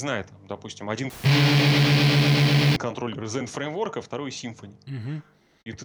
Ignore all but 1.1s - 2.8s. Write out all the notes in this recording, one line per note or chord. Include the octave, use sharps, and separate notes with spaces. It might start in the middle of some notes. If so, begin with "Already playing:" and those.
C#2 D3